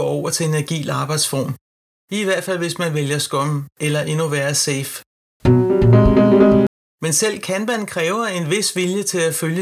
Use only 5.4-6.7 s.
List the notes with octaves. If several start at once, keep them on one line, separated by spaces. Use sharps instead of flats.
B2 F#3
G3
A#2
G#3
C3
B2 G#3
G3
G#3
C3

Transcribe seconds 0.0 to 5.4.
over til en agil arbejdsform. I hvert fald hvis man vælger Scrum, eller endnu værre Safe.